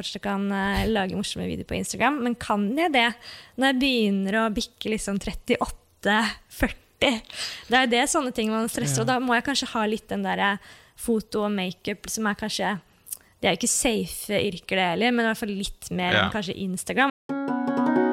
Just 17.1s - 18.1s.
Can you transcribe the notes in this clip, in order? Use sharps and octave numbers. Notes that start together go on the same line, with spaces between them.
C#4
B3
C#4
B3
D#4
C#4 F#4